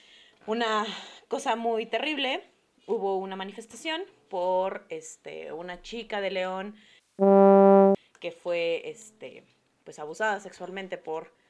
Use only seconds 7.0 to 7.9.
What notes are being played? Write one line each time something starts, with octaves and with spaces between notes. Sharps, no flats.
G3